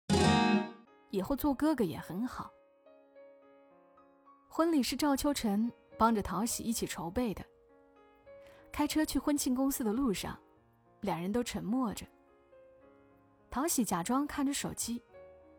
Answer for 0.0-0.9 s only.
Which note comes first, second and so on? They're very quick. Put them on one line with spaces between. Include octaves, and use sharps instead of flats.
G#3 G#4 F#4 D#4 A#3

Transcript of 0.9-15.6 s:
以后做哥哥也很好。”婚礼是赵秋晨帮着陶喜一起筹备的。开车去婚庆公司的路上，两人都沉默着。陶喜假装看着手机，